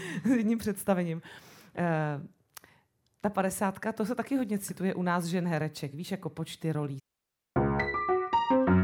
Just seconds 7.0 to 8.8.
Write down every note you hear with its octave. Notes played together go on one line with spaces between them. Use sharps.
C#2
B6
D6
F#4
A#5
C4
F#2